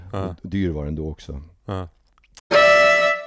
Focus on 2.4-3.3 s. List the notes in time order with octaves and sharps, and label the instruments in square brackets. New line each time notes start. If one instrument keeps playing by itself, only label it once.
[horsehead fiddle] D5 E5